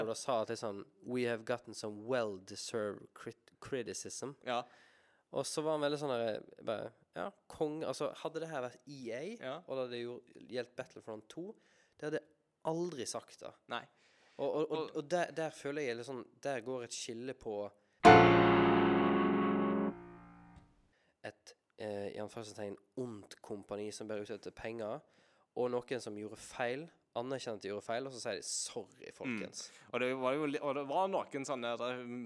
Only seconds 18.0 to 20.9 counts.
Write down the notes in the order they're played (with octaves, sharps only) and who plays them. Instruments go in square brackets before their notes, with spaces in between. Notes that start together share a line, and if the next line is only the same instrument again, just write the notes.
[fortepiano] A#1 A4 F#5 [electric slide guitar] F#3 G#3 C#4 [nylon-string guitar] F4